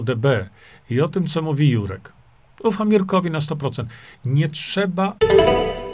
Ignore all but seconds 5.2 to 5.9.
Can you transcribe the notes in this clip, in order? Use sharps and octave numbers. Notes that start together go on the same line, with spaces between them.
A4
G3
E4
B3